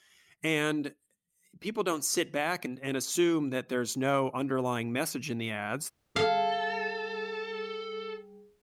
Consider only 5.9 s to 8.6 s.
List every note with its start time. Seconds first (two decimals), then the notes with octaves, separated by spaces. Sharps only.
6.16 G3 G#4 A4 F5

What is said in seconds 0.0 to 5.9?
And people don't sit back and, and assume that there's no underlying message in the ads.